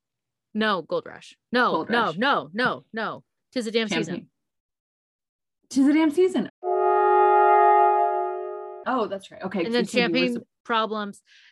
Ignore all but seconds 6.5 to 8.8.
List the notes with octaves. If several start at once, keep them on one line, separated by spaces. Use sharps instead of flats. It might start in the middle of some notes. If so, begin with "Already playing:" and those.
F#4 G#4 D#5 F5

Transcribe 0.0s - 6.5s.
No, Gold Rush. No, Gold no, Rush. no, no, no. Tis a damn season. Champagne. Tis the damn season.